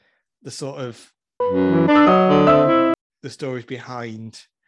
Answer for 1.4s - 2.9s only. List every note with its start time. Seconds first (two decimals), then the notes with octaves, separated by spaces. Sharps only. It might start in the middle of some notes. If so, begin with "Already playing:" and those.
Already playing: B4 B5
1.49 F#2
1.68 E3
1.88 D4
1.95 E6
2.07 F#3 D#5 D#6
2.27 D3
2.47 C4 E5 E6
2.67 E4